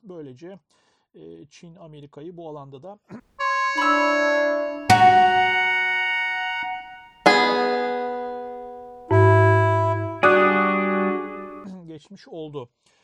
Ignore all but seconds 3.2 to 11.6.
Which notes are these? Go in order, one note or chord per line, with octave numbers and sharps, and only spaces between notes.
C#5 C6
D4 E4 B5 E6
F#4 F#5 A#5
B3 G#4
G#2 E4
G3 D4 F#4 G#4 D5 D6 D#6 F#6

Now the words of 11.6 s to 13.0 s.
geçmiş oldu.